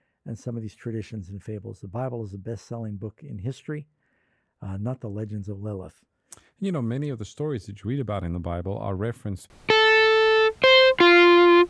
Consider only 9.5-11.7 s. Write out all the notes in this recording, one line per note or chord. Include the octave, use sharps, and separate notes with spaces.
A4
C5
F4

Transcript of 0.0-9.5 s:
and some of these traditions and fables. The Bible is the best selling book in history, uh, not the legends of Lilith. You know, many of the stories that you read about in the Bible are referenced